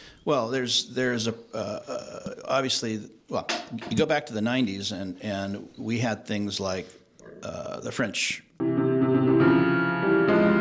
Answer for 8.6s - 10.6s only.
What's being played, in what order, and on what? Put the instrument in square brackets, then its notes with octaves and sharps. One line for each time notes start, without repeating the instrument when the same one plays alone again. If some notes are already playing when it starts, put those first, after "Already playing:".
Already playing: [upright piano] C3 E3
C3
C3
C3
C3 E3
C#3 F3
E3 G3
F3 G#3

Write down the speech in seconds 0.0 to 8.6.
Well, there's there's a uh, uh, obviously. Well, you go back to the '90s, and and we had things like uh, the French